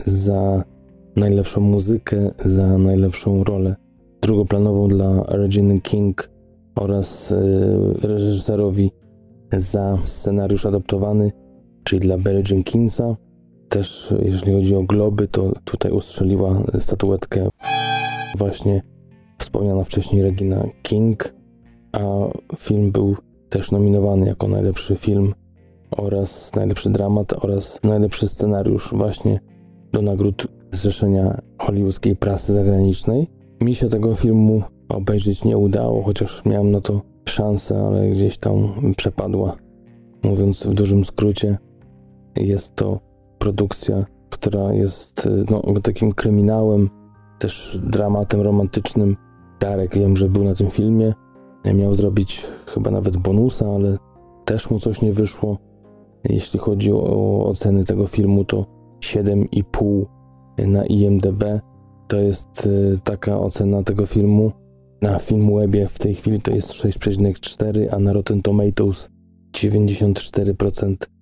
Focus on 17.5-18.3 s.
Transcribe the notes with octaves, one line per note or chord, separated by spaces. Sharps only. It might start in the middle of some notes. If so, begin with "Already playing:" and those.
A#2 D3 G5 G#5